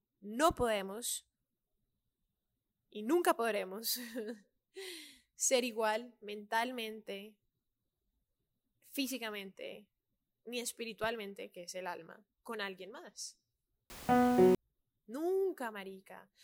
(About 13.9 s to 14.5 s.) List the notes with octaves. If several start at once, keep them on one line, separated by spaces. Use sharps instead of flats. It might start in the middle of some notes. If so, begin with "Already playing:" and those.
B3
F#3